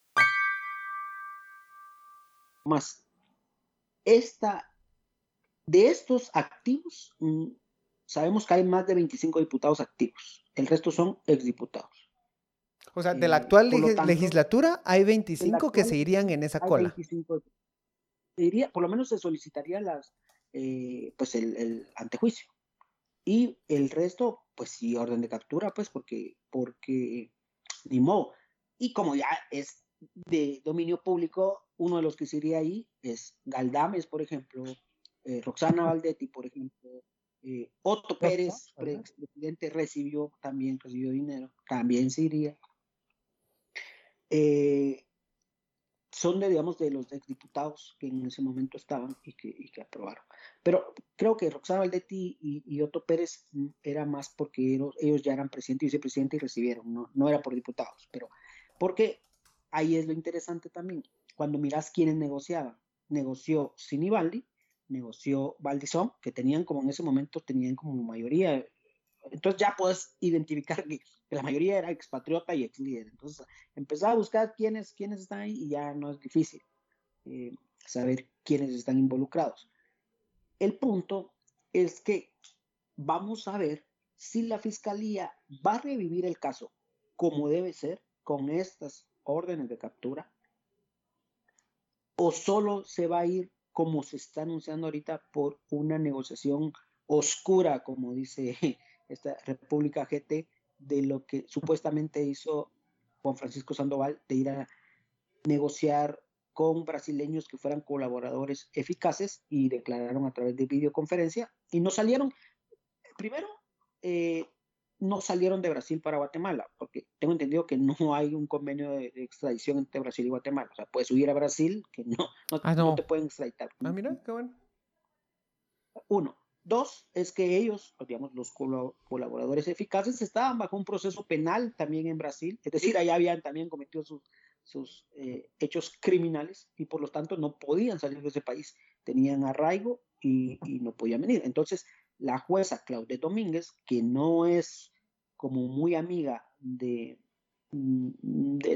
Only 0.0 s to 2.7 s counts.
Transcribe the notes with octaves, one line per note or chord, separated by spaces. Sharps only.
D6 G6 B6 C#7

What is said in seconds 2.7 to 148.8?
más. Esta, de estos activos, mm, sabemos que hay más de 25 diputados activos. El resto son exdiputados. O sea, de la eh, actual legislatura hay 25 que seguirían en esa cola. 25 diría, por lo menos se solicitaría las, eh, pues el, antejuicio. Y el resto, pues sí, orden de captura, pues porque, porque ni modo. Y como ya es de dominio público, uno de los que sería ahí es Galdames, por ejemplo, eh, Roxana Valdetti, por ejemplo, eh, Otto Pérez, presidente, recibió también recibió dinero, también se iría. Eh, son de, digamos, de los exdiputados que en ese momento estaban y que, y que aprobaron. Pero creo que Roxana Valdetti y, Otto Pérez era más porque ellos, ya eran presidente y vicepresidente y recibieron, no, no era por diputados, pero porque ahí es lo interesante también. Cuando miras quiénes negociaban, negoció Sinibaldi, negoció Valdizón, que tenían como en ese momento, tenían como mayoría. Entonces ya puedes identificar que, la mayoría era expatriota y ex líder. Entonces empezaba a buscar quiénes, quiénes están ahí y ya no es difícil eh, saber quiénes están involucrados. El punto es que vamos a ver si la fiscalía va a revivir el caso como debe ser con estas órdenes de captura o solo se va a ir como se está anunciando ahorita por una negociación oscura, como dice esta República GT, de lo que supuestamente hizo Juan Francisco Sandoval de ir a negociar con brasileños que fueran colaboradores eficaces y declararon a través de videoconferencia y no salieron, primero, eh, no salieron de Brasil para Guatemala, porque tengo entendido que no hay un convenio de, extradición entre Brasil y Guatemala. O sea, puedes huir a Brasil, que no, no, ah, te pueden extraditar. Ah, mira, qué bueno. Uno. Dos, es que ellos, digamos, los colaboradores eficaces, estaban bajo un proceso penal también en Brasil, es decir, allá habían también cometido sus, sus eh, hechos criminales y por lo tanto no podían salir de ese país, tenían arraigo y, y no podían venir. Entonces, la jueza Claudette Domínguez, que no es como muy amiga de, mm, de